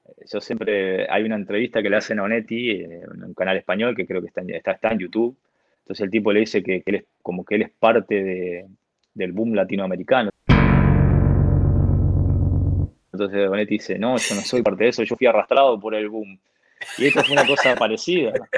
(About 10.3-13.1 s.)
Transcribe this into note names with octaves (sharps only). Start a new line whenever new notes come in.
F#1 D2 A#2